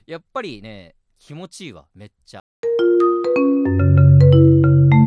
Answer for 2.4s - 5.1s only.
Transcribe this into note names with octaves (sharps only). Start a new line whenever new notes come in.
A#4
F4
D#6
B4
C#4
F#2
C#3
C#3
B4
E4
C#3
A3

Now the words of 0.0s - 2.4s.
やっぱりね気持ちいいわめっちゃ。